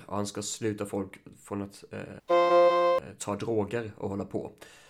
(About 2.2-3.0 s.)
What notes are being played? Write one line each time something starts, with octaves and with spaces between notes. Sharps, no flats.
F3 C5
F3
F3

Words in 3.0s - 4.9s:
ta droger och hålla på.